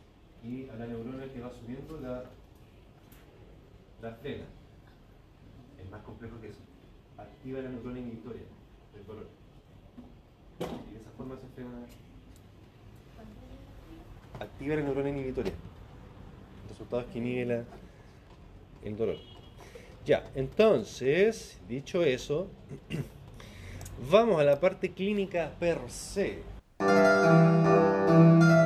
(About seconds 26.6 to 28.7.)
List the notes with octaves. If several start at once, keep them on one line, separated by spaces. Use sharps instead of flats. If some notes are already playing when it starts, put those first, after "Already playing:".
G2
F5
E5
F5
E3
G2
E3
F5
E5